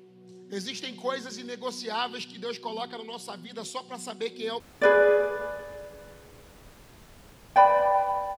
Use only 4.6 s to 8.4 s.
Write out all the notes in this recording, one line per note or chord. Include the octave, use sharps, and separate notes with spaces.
G#4 B4 D5
B4 D5 G5 B5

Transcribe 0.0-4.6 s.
Existem coisas inegociáveis que Deus coloca na nossa vida só para saber quem é o